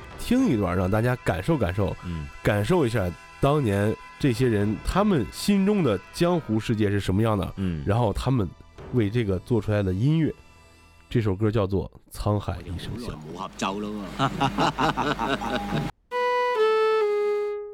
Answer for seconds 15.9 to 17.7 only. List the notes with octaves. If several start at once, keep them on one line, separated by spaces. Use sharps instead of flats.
B4
A4
G#4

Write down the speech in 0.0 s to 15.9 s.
听一段，让大家感受感受，嗯感受一下当年这些人他们心中的江湖世界是什么样的，嗯，然后他们为这个做出来的音乐。这首歌叫做《沧海一声笑》。冇合奏咯喎，